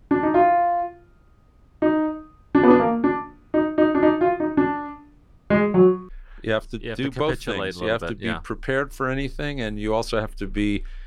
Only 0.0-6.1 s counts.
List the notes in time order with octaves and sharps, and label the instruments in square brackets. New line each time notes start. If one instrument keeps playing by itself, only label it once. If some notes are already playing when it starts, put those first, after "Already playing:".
[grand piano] D4
D#4
F4
D#4
D4
B3
D4
A#3
D4
D#4
D#4
D4
D#4
F4
D#4
D4
G#3
F#3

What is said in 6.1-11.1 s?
you have to You have do to both things you have to be yeah. prepared for anything and you also have to be